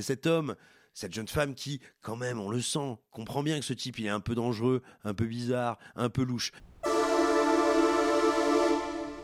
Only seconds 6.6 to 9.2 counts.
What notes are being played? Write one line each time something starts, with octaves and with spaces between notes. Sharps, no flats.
D4 E4 F4 A4 D5 E5